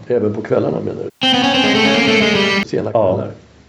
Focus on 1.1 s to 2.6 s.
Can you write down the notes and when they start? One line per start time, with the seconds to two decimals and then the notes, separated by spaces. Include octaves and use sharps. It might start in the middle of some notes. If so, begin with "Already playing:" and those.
1.23 C4
1.34 B3
1.44 C#4
1.54 C4
1.64 G#3
1.75 A3
1.85 C#4
1.94 A#3
2.08 A3
2.21 G#3
2.35 G3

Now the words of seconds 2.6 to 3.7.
Sena kvällar? Ja.